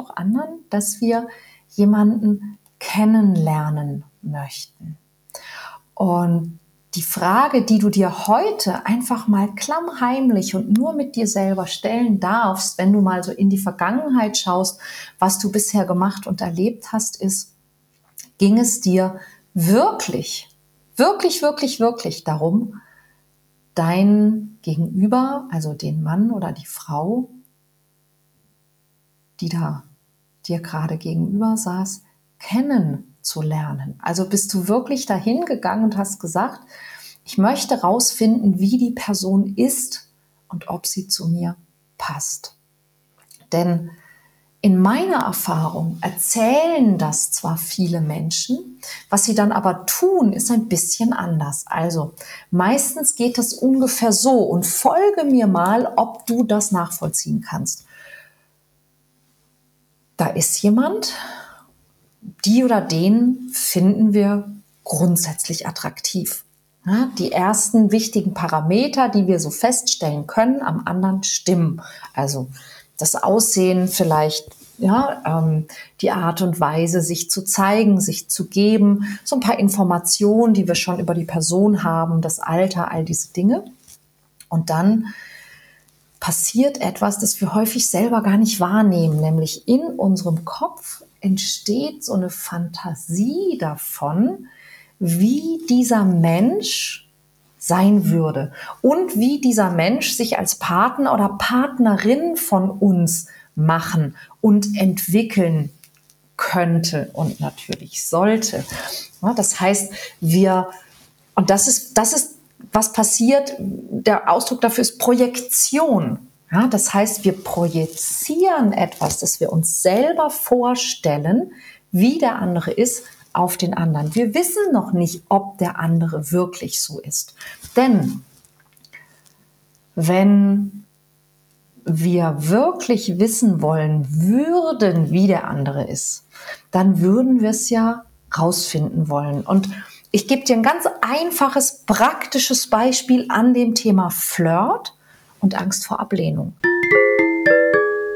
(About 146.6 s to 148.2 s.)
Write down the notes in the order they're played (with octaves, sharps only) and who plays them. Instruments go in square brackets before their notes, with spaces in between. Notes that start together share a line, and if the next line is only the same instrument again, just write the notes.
[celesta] F4 A6
C7
G#4 C5 B6
E4 C7
B4 D5 A6
G#4 G#6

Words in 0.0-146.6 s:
auch anderen, dass wir jemanden kennenlernen möchten. Und die Frage, die du dir heute einfach mal klammheimlich und nur mit dir selber stellen darfst, wenn du mal so in die Vergangenheit schaust, was du bisher gemacht und erlebt hast, ist, ging es dir wirklich, wirklich, wirklich, wirklich darum, dein Gegenüber, also den Mann oder die Frau, die da dir gerade gegenüber saß, kennenzulernen. Also bist du wirklich dahin gegangen und hast gesagt, ich möchte rausfinden, wie die Person ist und ob sie zu mir passt. Denn in meiner Erfahrung erzählen das zwar viele Menschen, was sie dann aber tun, ist ein bisschen anders. Also meistens geht es ungefähr so und folge mir mal, ob du das nachvollziehen kannst. Da ist jemand, die oder den finden wir grundsätzlich attraktiv. Die ersten wichtigen Parameter, die wir so feststellen können, am anderen stimmen. Also das Aussehen vielleicht, ja, ähm, die Art und Weise, sich zu zeigen, sich zu geben, so ein paar Informationen, die wir schon über die Person haben, das Alter, all diese Dinge. Und dann passiert etwas, das wir häufig selber gar nicht wahrnehmen, nämlich in unserem Kopf entsteht so eine Fantasie davon, wie dieser Mensch sein würde und wie dieser Mensch sich als Partner oder Partnerin von uns machen und entwickeln könnte und natürlich sollte. das heißt, wir, und das ist, das ist, was passiert, der Ausdruck dafür ist Projektion. Ja, das heißt, wir projizieren etwas, das wir uns selber vorstellen, wie der andere ist, auf den anderen. Wir wissen noch nicht, ob der andere wirklich so ist. Denn wenn wir wirklich wissen wollen würden, wie der andere ist, dann würden wir es ja rausfinden wollen. Und ich gebe dir ein ganz einfaches, praktisches Beispiel an dem Thema Flirt und Angst vor Ablehnung.